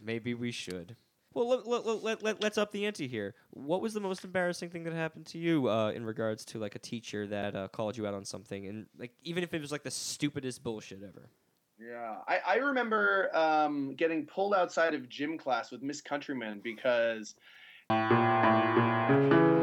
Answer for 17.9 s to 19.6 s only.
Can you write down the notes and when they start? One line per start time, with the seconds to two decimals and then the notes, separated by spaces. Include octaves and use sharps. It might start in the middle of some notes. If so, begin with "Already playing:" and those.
Already playing: A2
18.10 A#2
18.43 A2
18.76 A#2
19.09 C#3
19.31 E3